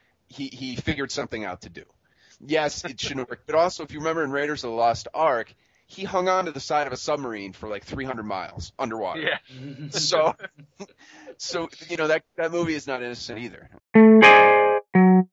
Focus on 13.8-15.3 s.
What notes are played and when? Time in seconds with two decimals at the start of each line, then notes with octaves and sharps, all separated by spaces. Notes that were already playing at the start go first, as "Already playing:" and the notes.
13.95 A3
14.22 G#4 C5 D5 D#5 G#5
14.95 F#3